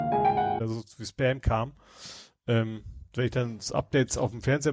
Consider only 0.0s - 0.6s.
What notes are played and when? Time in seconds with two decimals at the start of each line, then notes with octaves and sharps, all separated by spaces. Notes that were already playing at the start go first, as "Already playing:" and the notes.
Already playing: D#2 D#3 F5
0.12 G#3 G#5
0.25 G5
0.37 F#5